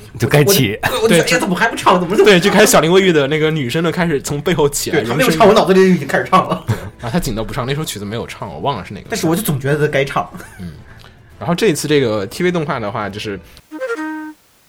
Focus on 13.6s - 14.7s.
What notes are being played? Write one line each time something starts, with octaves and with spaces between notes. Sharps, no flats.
D#4
C5
A#4
D#4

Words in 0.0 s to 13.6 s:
就该起，对哎呀怎么还不唱？怎么对，就开始小林卫玉的那个女生的开始从背后起来，对他没有唱，我脑子里已经开始唱了，啊，他紧到不唱，那首曲子没有唱，我忘了是哪个。但是我就总觉得该唱。嗯 然后这一次这个 TV 动画的话，就是